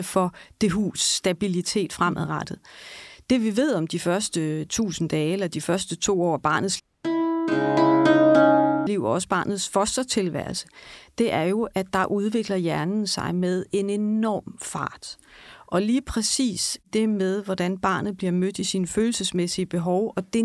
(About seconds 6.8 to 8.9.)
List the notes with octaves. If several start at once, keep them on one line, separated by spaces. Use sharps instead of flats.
E4
C#3 G#3 D#4
E4
D#4
C#4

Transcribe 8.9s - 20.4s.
liv, og også barnets fostertilværelse, det er jo, at der udvikler hjernen sig med en enorm fart. Og lige præcis det med, hvordan barnet bliver mødt i sine følelsesmæssige behov, og det